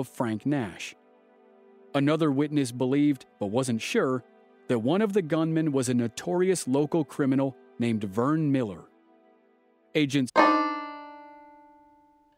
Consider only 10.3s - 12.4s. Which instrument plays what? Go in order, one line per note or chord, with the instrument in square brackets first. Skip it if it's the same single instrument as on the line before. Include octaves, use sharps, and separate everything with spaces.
[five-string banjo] D4 D#4 C5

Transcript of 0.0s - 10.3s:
of Frank Nash. Another witness believed, but wasn't sure, that one of the gunmen was a notorious local criminal named Verne Miller. Agent